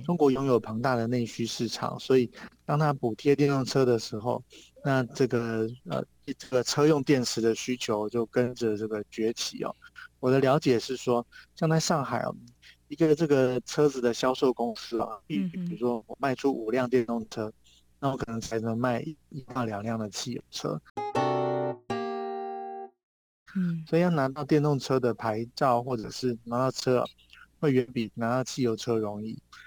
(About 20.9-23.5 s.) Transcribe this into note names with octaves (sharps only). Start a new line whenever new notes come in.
G#4
C3 D4 F#4 A4 A#4
A#3 G4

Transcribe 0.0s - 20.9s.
中国拥有庞大的内需市场，所以当它补贴电动车的时候，那这个呃这个车用电池的需求就跟着这个崛起哦。我的了解是说，像在上海哦，一个这个车子的销售公司啊，比比如说我卖出五辆电动车，那我可能才能卖一到两辆的汽油车。